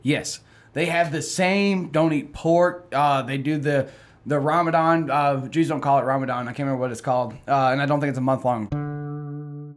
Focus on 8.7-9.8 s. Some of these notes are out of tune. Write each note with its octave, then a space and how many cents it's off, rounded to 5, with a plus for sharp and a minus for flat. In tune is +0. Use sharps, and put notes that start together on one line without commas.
D3 -5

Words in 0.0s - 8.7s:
Yes, they have the same. Don't eat pork. Uh, they do the the Ramadan. Uh, Jews don't call it Ramadan. I can't remember what it's called, uh, and I don't think it's a month long.